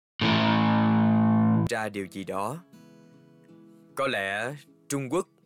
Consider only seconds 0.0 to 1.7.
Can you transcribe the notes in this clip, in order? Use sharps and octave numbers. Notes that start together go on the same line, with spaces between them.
A2 E3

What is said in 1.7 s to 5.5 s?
ra điều gì đó. Có lẽ Trung Quốc